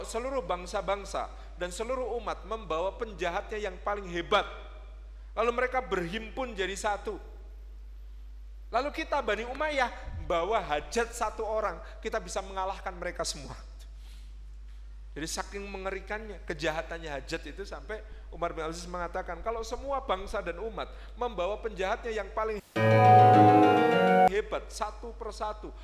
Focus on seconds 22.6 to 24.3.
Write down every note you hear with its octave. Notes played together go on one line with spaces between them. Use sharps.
A2 D#5
B3
G#3
C3
G#2 E5
G#2
A#3 F5
A#3
F#3 F5
F#5